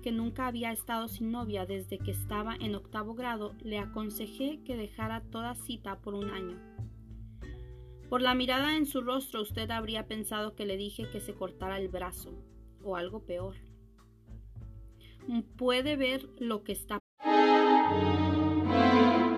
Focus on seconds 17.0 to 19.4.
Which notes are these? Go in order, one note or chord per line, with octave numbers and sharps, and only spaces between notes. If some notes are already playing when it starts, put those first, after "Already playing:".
C4 D#4 G#4 A4
F#2 D3 D#4
A3 B3 C4 E4 F4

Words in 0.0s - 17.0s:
que nunca había estado sin novia desde que estaba en octavo grado, le aconsejé que dejara toda cita por un año. Por la mirada en su rostro usted habría pensado que le dije que se cortara el brazo, o algo peor. ¿Puede ver lo que está